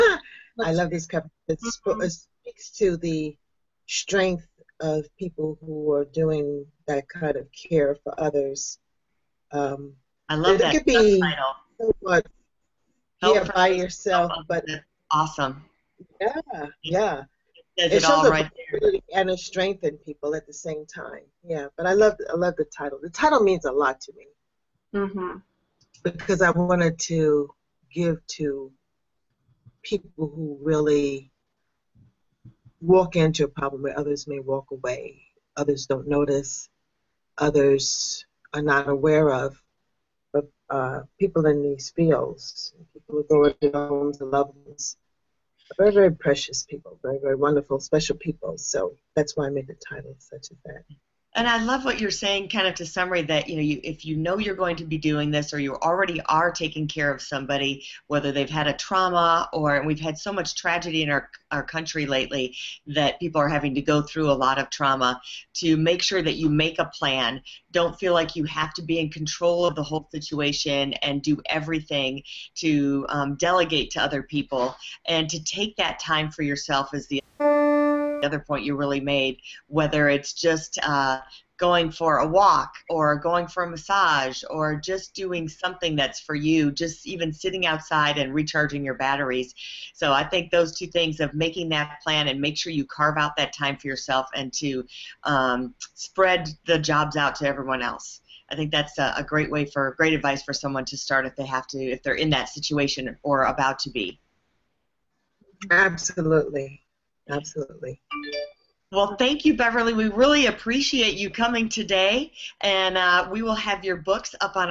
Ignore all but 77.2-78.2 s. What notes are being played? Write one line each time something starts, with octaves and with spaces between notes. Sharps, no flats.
D4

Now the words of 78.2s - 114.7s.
other point you really made. Whether it's just uh, going for a walk or going for a massage or just doing something that's for you, just even sitting outside and recharging your batteries. So I think those two things of making that plan and make sure you carve out that time for yourself and to um, spread the jobs out to everyone else. I think that's a, a great way for great advice for someone to start if they have to, if they're in that situation or about to be. Absolutely. Absolutely. Well, thank you, Beverly. We really appreciate you coming today, and uh, we will have your books up on